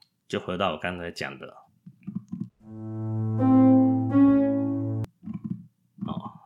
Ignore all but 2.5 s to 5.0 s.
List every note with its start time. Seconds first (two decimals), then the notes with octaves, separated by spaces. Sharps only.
2.64 A2
3.38 C4
4.11 A2 C#4